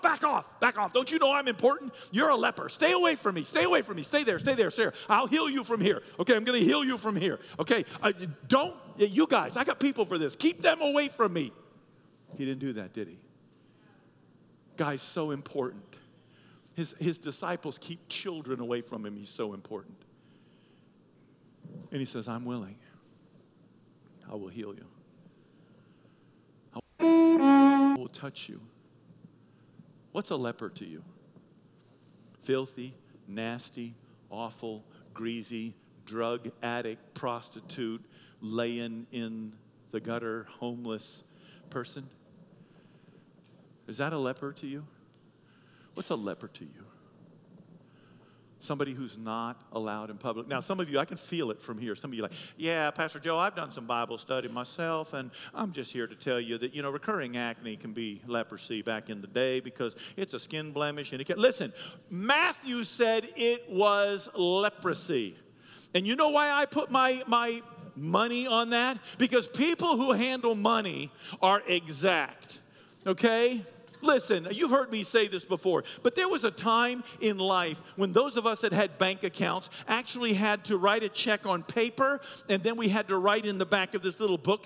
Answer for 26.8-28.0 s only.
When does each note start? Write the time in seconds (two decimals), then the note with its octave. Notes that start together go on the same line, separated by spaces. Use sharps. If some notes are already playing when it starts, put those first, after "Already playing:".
27.00 E4
27.40 C#4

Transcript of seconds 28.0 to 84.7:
will touch you. What's a leper to you? Filthy, nasty, awful, greasy, drug addict, prostitute, laying in the gutter, homeless person? Is that a leper to you? What's a leper to you? Somebody who's not allowed in public. Now, some of you, I can feel it from here. Some of you like, yeah, Pastor Joe, I've done some Bible study myself, and I'm just here to tell you that, you know, recurring acne can be leprosy back in the day because it's a skin blemish. And it can, listen, Matthew said it was leprosy. And you know why I put my, my money on that? Because people who handle money are exact, okay? Listen, you've heard me say this before, but there was a time in life when those of us that had bank accounts actually had to write a check on paper, and then we had to write in the back of this little book